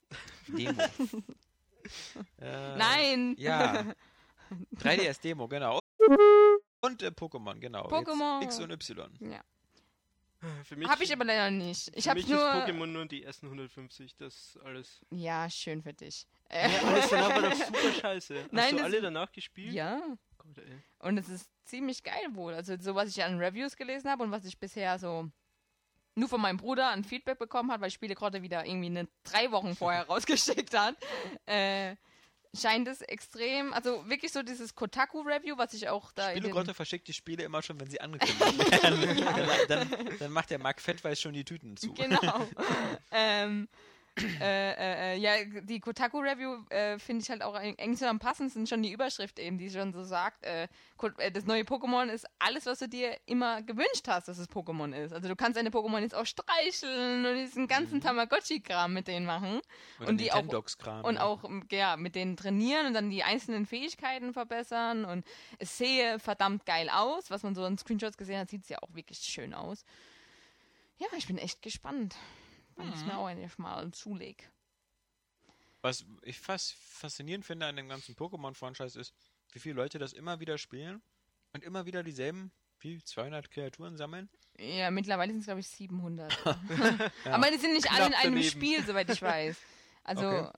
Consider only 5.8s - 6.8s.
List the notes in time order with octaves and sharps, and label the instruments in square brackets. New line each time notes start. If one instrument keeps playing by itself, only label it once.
[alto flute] A4
C#4
G#4